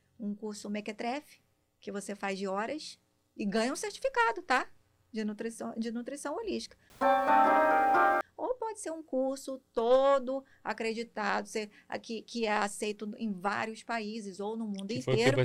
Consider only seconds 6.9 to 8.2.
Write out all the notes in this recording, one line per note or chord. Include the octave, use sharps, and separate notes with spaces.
C4 C#5 G5 A5
A3 D4 D#5
D#4 G4 G#4
A#4
F4 G4 A4